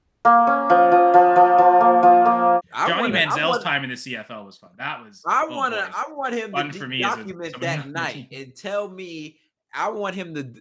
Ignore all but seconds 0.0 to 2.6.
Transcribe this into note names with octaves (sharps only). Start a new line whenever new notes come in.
A#3
C#4
F3
F3
F3
F3
F3
A#3
F3
A#3